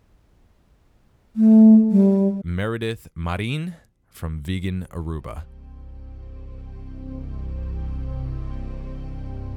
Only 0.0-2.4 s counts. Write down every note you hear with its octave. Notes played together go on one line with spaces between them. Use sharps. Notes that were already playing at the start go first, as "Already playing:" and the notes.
A3
G3